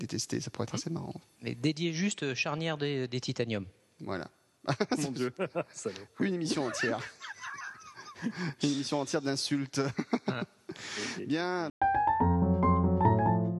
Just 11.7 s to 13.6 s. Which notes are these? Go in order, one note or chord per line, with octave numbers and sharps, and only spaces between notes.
G5
G#5
A5
F2 A#5
F#3
F2 C6
F#3
A5
A2 A#5
G#5
F3 A5